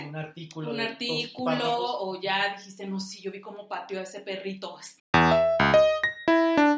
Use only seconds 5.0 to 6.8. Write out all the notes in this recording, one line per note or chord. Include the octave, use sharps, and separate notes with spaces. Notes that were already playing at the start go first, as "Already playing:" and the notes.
E2
E5
C#2
D#5
A#6
E4
D4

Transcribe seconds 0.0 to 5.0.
Un artículo. Un artículo o ya dijiste, no, sí, yo vi cómo pateó a ese perrito, es